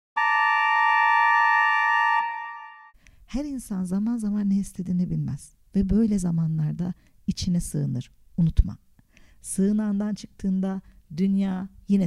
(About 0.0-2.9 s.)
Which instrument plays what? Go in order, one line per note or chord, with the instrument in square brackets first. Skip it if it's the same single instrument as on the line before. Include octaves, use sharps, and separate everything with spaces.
[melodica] A5 A#5 D6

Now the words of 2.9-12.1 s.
Her insan zaman zaman ne istediğini bilmez ve böyle zamanlarda içine sığınır. Unutma. Sığınağından çıktığında dünya yine